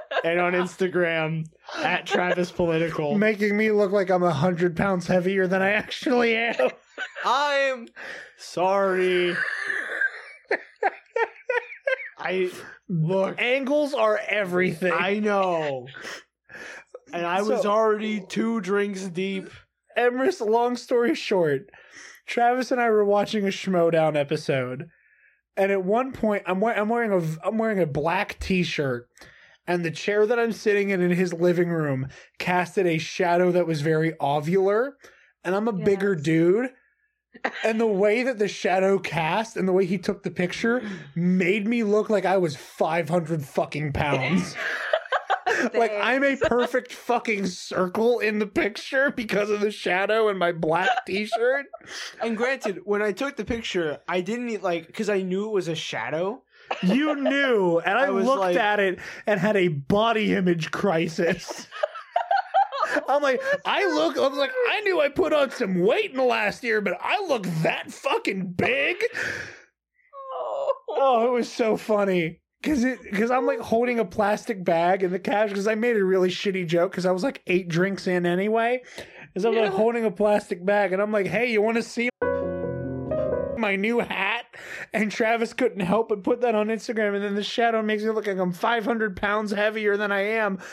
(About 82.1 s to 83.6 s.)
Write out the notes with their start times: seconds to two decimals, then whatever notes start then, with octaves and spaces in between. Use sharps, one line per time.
82.22 F2 B4 C#5
82.42 F3
82.63 F1 B4
82.84 C3
83.05 D#2
83.11 D#5
83.18 C5 D5
83.26 F#3
83.32 B4 C#5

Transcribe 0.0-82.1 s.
and on Instagram at Travis Political. Making me look like I'm a hundred pounds heavier than I actually am. I'm sorry. I look. Angles are everything. I know. And I was already two drinks deep. Emrys, long story short, Travis and I were watching a Schmoedown episode, and at one point, I'm, we- I'm wearing a I'm wearing a black T-shirt, and the chair that I'm sitting in in his living room casted a shadow that was very ovular, and I'm a bigger dude. And the way that the shadow cast and the way he took the picture made me look like I was 500 fucking pounds. like I'm a perfect fucking circle in the picture because of the shadow and my black t-shirt. And granted, when I took the picture, I didn't like because I knew it was a shadow. You knew, and I, I looked like- at it and had a body image crisis. I'm like, I look, I was like, I knew I put on some weight in the last year, but I look that fucking big. Oh. Oh, it was so funny. Cause it, cause I'm like holding a plastic bag in the cash. Cause I made a really shitty joke. Cause I was like eight drinks in anyway. Cause I'm like holding a plastic bag, and I'm like, "Hey, you want to see